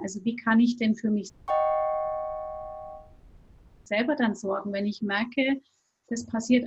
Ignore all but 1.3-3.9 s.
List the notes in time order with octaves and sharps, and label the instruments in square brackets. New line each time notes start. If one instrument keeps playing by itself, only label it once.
[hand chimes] D#5 F#5 G5 C#6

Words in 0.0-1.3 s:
Also wie kann ich denn für mich